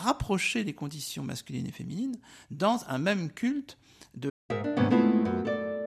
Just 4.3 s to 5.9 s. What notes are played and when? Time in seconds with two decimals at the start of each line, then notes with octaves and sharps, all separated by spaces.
4.50 G#2 G#4 A#4 E5
4.64 D4
4.77 D#2 G#2 C3 G3 B3 C#4
4.90 G#3 A3 B3 C4 E4 F4
5.25 F#2
5.45 A4 D5